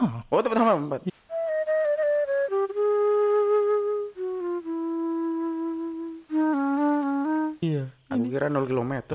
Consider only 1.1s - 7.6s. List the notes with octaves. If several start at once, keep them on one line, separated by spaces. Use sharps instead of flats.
E5
D#5
D#5
D5
D#5
D5
C#5
G4
G4
G#4
F#4
F4
E4
D#4
C#4
D4
C#4
D#4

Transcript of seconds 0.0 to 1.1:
Oh, tepat sama 4.